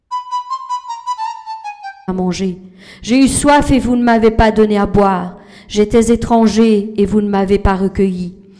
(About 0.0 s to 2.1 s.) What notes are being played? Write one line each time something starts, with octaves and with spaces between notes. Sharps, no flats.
B5
B5
C6
B5
A#5
B5
A5
A#5
A5
G#5
G5